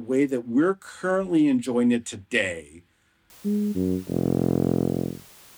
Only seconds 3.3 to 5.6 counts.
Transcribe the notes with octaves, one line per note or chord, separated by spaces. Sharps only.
G#3
F#2
F1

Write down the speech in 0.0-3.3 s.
way that we're currently enjoying it today,